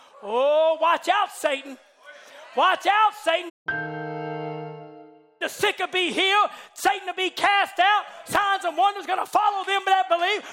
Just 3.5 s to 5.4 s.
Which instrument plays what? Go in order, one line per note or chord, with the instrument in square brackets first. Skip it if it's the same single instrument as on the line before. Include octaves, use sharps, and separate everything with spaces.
[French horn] D#3 [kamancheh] A4 F5 [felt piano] G6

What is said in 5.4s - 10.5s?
The sick will be healed. Satan will be cast out. Signs and wonders going to follow them that believe.